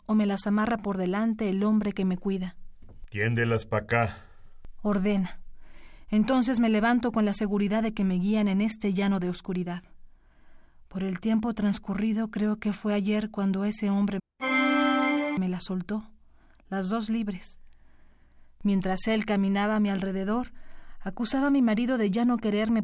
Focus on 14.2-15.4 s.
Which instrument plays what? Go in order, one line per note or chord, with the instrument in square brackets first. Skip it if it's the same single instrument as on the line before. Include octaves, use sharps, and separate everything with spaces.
[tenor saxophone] C4 [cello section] D4 [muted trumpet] C6